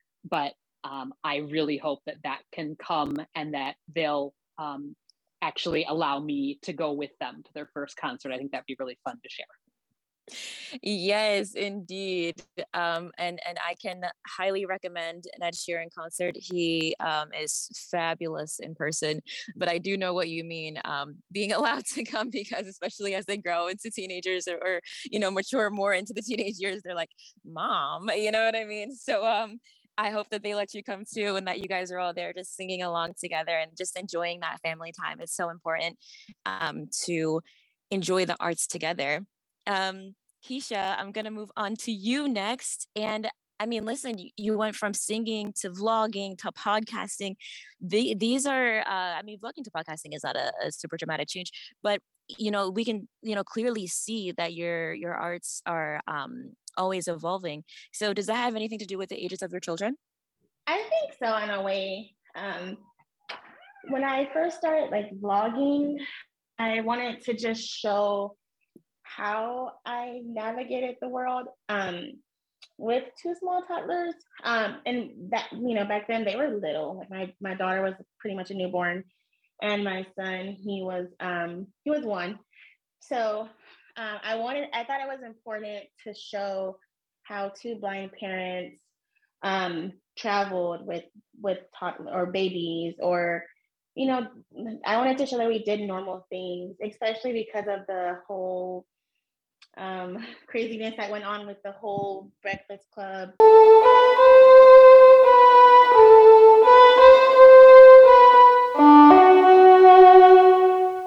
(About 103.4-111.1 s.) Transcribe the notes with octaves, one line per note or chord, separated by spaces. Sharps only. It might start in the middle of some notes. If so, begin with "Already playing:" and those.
Already playing: A4
B4
C5
B4
A4
B4
C5
C5
B4
D4
F#4
F#4